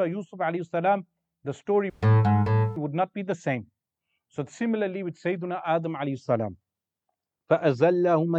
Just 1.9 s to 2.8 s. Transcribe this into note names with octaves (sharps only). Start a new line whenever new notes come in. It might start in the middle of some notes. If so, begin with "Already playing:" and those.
A2
G#2
A2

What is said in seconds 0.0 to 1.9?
Yusuf alayhi salam, the story